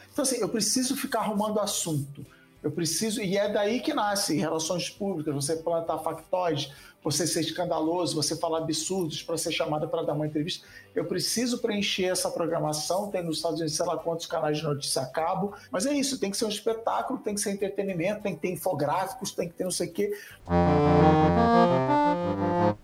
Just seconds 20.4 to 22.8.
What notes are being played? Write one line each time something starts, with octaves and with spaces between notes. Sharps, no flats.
F2
D3
F2
D#3
F2
A#3
F3
C3
D4
F3
G2
F3
G#2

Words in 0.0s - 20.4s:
Então, assim, eu preciso ficar arrumando assunto. Eu preciso, e é daí que nasce relações públicas, você plantar factóides, você ser escandaloso, você falar absurdos para ser chamada para dar uma entrevista. Eu preciso preencher essa programação, tem nos Estados Unidos sei lá quantos canais de notícia a cabo, mas é isso, tem que ser um espetáculo, tem que ser entretenimento, tem que ter infográficos, tem que ter não sei o quê.